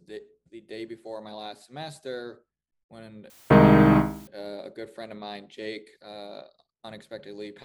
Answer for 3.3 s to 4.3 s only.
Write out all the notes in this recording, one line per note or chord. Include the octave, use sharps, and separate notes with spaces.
C2 D#3 G#3 D#4 D#5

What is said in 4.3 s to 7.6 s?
uh, a good friend of mine, Jake, uh, unexpectedly